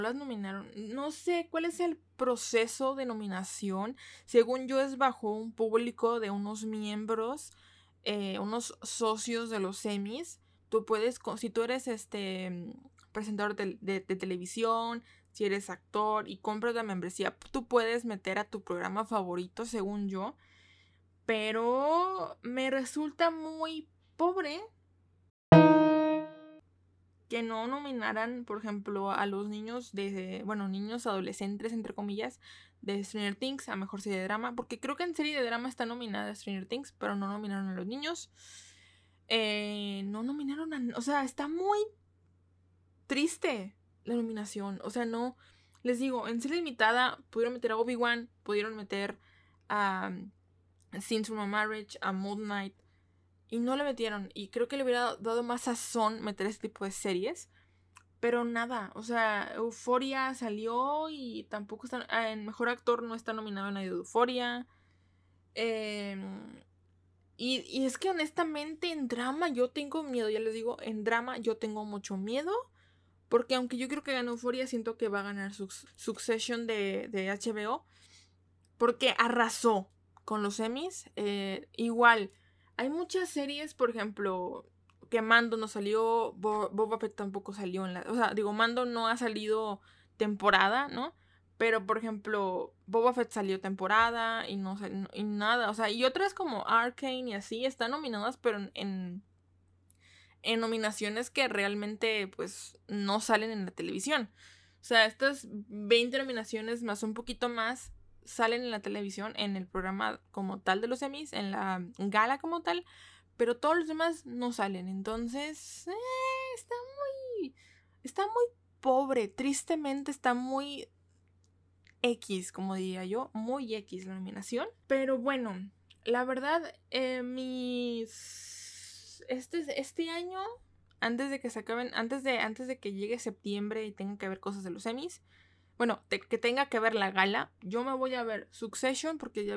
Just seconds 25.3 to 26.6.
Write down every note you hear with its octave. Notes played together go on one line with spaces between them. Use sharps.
E3 D#4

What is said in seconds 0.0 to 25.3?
las nominaron. No sé cuál es el proceso de nominación. Según yo es bajo un público de unos miembros, unos socios de los Emmys. Tú puedes, si tú eres este presentador de, televisión, si eres actor y compras la membresía, tú puedes meter a tu programa favorito, según yo. Pero me resulta muy pobre